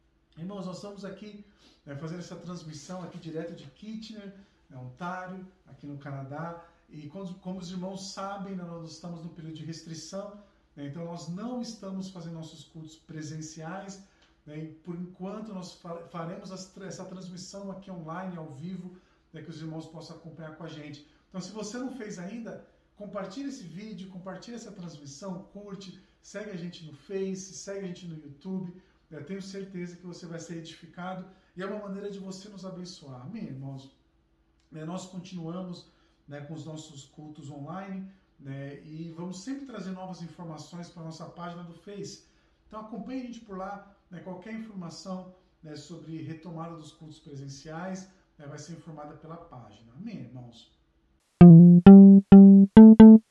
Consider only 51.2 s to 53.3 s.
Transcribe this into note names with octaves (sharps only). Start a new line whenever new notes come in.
F3
E3
F3
G3
G3
A3
A3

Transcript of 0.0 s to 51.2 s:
Irmãos, nós estamos aqui né, fazendo essa transmissão aqui direto de Kitchener, né, Ontário, aqui no Canadá. E como, como os irmãos sabem, né, nós estamos no período de restrição, né, então nós não estamos fazendo nossos cultos presenciais. Né, e por enquanto nós faremos essa transmissão aqui online, ao vivo, né, que os irmãos possam acompanhar com a gente. Então, se você não fez ainda, compartilhe esse vídeo, compartilhe essa transmissão, curte, segue a gente no Face, segue a gente no YouTube. Eu tenho certeza que você vai ser edificado e é uma maneira de você nos abençoar. Amém, irmãos? Né, nós continuamos né, com os nossos cultos online né, e vamos sempre trazer novas informações para a nossa página do Face. Então acompanhe a gente por lá, né, qualquer informação né, sobre retomada dos cultos presenciais né, vai ser informada pela página. Amém, irmãos?